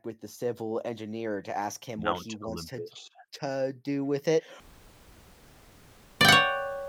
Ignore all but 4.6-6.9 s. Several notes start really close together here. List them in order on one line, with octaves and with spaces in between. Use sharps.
D5 G5 F#5 C#5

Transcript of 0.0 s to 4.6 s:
with the civil engineer to ask him what Mount he wants to, Olympus. To do with it.